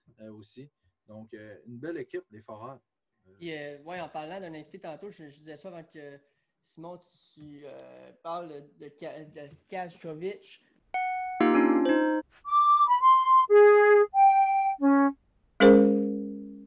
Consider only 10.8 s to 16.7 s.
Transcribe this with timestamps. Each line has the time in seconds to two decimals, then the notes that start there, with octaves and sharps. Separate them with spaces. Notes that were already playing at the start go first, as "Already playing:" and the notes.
10.94 F#5
11.40 A#3 D#4 F4 G4 F5
11.54 C#4 D4 F4
11.85 D#4 C5
12.46 D6
12.87 B5
13.01 C6
13.49 G#4
14.14 G5
14.80 C#4
15.60 G#3 C#4 G#4 A#4 C5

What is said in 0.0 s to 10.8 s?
aussi. Donc, une belle équipe, les Foreurs. Puis, euh, ouais, en parlant d'un invité tantôt, je, disais ça avant que Simon, tu euh, parles de, de Kajkovic,